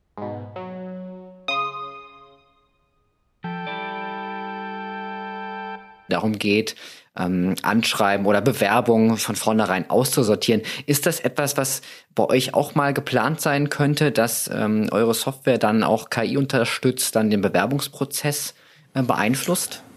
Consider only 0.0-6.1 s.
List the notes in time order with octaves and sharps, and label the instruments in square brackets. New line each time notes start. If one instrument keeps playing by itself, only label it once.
[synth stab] G#2 B2
F#3
[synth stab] C#3 C6 [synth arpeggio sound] D#6
[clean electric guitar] F3 [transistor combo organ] A4 G5
[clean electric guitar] G3 E4 D5